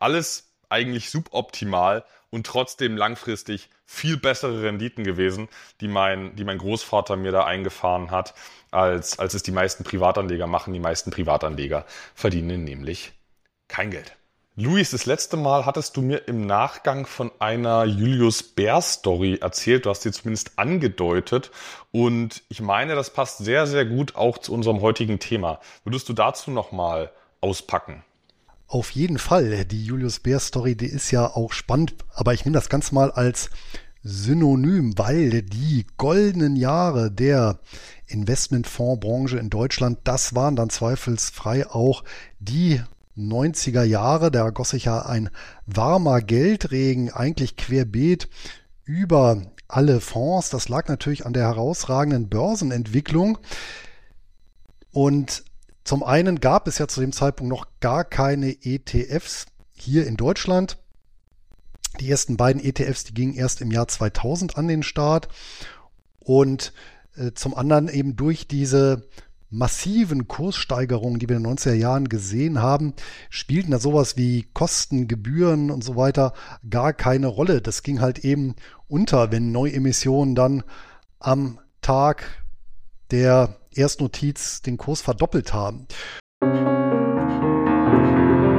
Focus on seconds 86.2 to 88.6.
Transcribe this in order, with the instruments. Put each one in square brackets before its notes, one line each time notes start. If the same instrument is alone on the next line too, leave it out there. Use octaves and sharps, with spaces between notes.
[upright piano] C3 [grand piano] C#4
[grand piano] C#4
A#3
D#2
D#3
D#2
[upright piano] A#2
[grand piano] F2 [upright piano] C3
[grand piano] F2
[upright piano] C3
[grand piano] G3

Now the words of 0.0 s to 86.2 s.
Alles eigentlich suboptimal und trotzdem langfristig viel bessere Renditen gewesen, die mein, die mein Großvater mir da eingefahren hat, als, als es die meisten Privatanleger machen. Die meisten Privatanleger verdienen nämlich kein Geld. Luis, das letzte Mal hattest du mir im Nachgang von einer Julius Bär Story erzählt. Du hast sie zumindest angedeutet. Und ich meine, das passt sehr, sehr gut auch zu unserem heutigen Thema. Würdest du dazu nochmal auspacken? Auf jeden Fall. Die Julius Bär Story, die ist ja auch spannend, aber ich nehme das Ganze mal als Synonym, weil die goldenen Jahre der Investmentfondsbranche in Deutschland, das waren dann zweifelsfrei auch die 90er Jahre. Da goss sich ja ein warmer Geldregen eigentlich querbeet über alle Fonds. Das lag natürlich an der herausragenden Börsenentwicklung. Und zum einen gab es ja zu dem Zeitpunkt noch gar keine ETFs hier in Deutschland. Die ersten beiden ETFs, die gingen erst im Jahr 2000 an den Start. Und äh, zum anderen eben durch diese massiven Kurssteigerungen, die wir in den 90er Jahren gesehen haben, spielten da sowas wie Kosten, Gebühren und so weiter gar keine Rolle. Das ging halt eben unter, wenn Neuemissionen dann am Tag der Erstnotiz den Kurs verdoppelt haben.